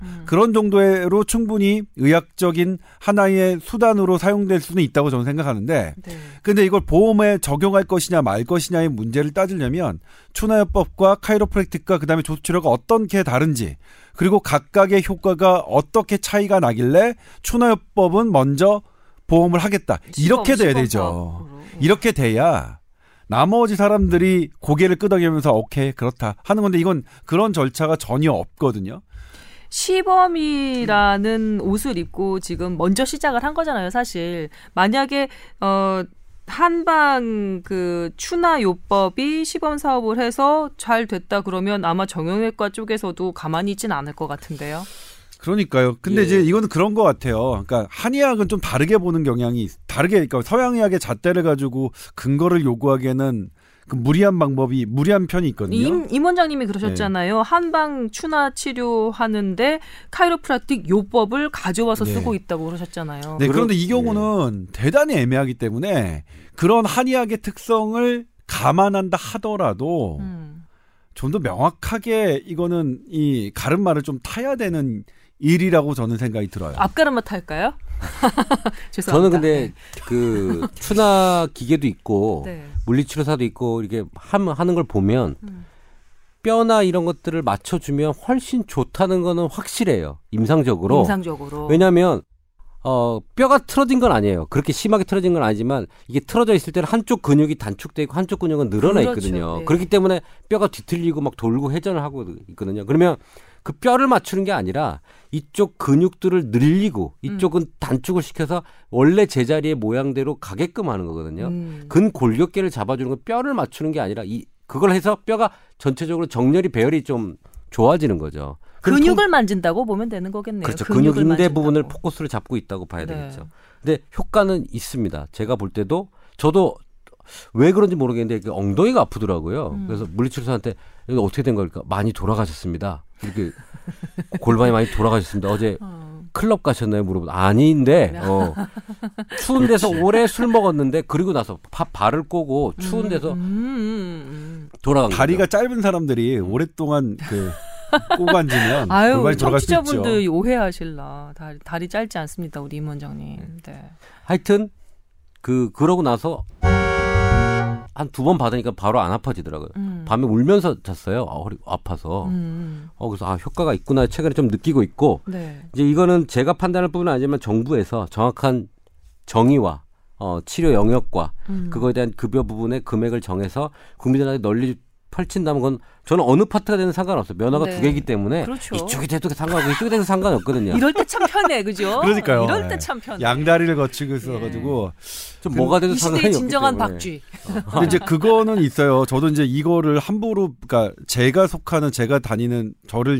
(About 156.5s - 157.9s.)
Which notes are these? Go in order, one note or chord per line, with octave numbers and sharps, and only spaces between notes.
F#2 G4 A#4 C#5 F#5
E2
F#2
G2
A#2